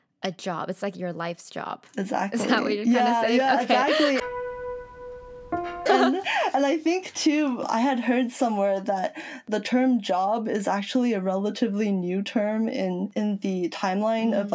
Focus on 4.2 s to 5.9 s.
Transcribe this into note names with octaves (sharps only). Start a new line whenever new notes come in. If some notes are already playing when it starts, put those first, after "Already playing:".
Already playing: B4
F4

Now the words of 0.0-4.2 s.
a job. It's like your life's job. Exactly. Is that what you're yeah, trying to say? Yeah, Okay. exactly.